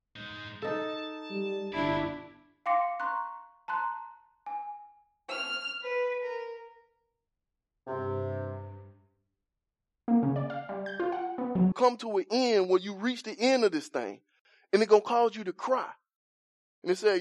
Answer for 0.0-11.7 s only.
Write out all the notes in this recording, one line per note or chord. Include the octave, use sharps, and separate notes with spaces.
G#3 D#4
D#4 A4 A5
G3
G1 D4 E4 F#4 D5
F5 G5 C6 D6 A#6 C#7
A#5 C6 C#6 F#6
A5 A#5 C6 F#6
G#5
F6
B4
A#4
G2 C3
A#3
C#3
D5
F5
G3
G6
F4
F#5
B3
F#3